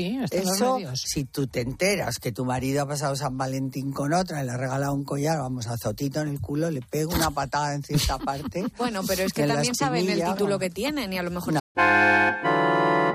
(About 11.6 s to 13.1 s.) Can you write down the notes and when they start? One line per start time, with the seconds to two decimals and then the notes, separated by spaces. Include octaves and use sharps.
11.78 G#2 F4 C5 F#5 G#5 A5
12.44 D3 E3 F#3 F4 B5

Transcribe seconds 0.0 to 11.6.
Sí, Eso, si tú te enteras que tu marido ha pasado San Valentín con otra y le ha regalado un collar, vamos, azotito en el culo, le pego una patada en cierta parte. Bueno, pero es que también saben el título que tienen y a lo mejor No.